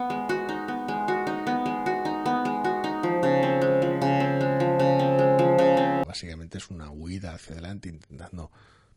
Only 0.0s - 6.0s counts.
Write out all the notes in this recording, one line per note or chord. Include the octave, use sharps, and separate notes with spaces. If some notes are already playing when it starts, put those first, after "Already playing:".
Already playing: B3
G#3
F#4
D#4
B3
G#3
F#4
D#4
B3
G#3
F#4
D#4
B3
G#3
F#4
D#4
F3
C#3
C4
G#3
F3
C#3
C4
G#3
F3
C#3
C4
G#3
F3
C#3
C4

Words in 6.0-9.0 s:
básicamente es una huida hacia adelante intentando